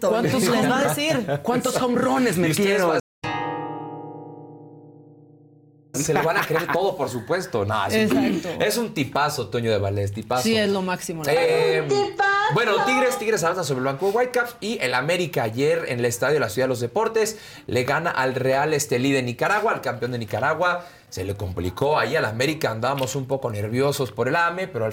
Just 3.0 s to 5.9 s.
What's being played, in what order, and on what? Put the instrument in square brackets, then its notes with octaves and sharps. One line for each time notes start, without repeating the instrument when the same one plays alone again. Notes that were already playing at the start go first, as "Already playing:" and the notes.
[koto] A#2 D3 D#3 B3 G#4 D#5